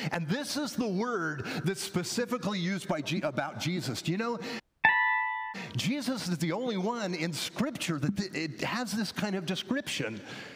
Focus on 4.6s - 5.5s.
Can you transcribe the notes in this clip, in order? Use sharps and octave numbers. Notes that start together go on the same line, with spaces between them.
A5 B5